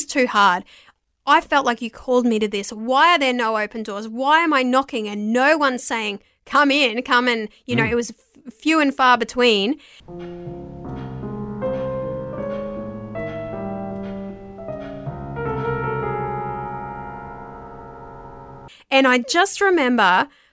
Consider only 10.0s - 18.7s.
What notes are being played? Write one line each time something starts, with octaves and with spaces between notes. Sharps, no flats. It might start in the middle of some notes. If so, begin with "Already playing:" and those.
F3
C#2
C2
G#3
C2 C5
D#3
D5
G#3 C#5
A2
D#3 E5
G3
G3
G3
E5
C#3 D#5
C#2
A#4
C2 A4
A#4
F#3 A4
G#4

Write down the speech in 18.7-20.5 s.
And I just remember